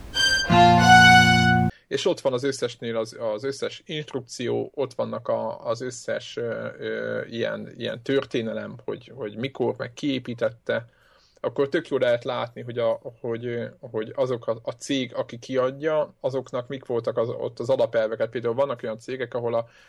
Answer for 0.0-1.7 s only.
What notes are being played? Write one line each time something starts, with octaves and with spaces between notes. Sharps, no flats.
G6
F2 A#2 F4 A5
F#5